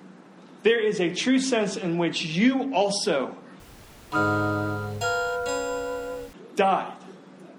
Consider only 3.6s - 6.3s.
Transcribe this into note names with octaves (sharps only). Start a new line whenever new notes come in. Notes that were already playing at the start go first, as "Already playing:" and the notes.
G#2 D3 D#4 B5 D#6 F6
A#4 B4 F5 G#5 F6
C#4 D#6